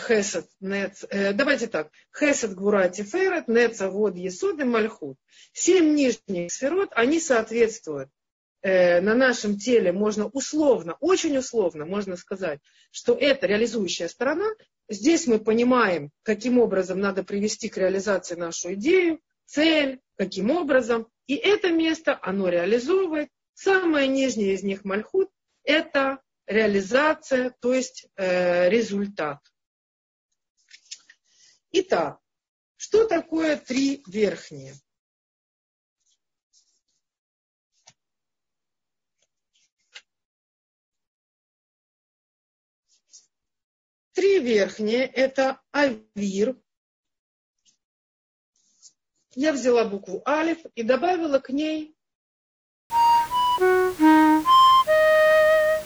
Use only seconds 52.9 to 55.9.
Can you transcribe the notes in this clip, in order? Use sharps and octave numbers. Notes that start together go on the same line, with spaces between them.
A#5
B5
F#4
D#4
C6
D#5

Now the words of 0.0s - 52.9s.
Хесед, Нец, э, давайте так, Хесед, Гура, Тиферет, Неца, Вод, Есод и Мальхут. Семь нижних сферот, они соответствуют э, на нашем теле, можно условно, очень условно можно сказать, что это реализующая сторона. Здесь мы понимаем, каким образом надо привести к реализации нашу идею, цель, каким образом. И это место, оно реализовывает Самое нижнее из них мальхут– это реализация, то есть э, результат. Итак, что такое три верхние? Три верхние– это авир. Я взяла букву алиф и добавила к ней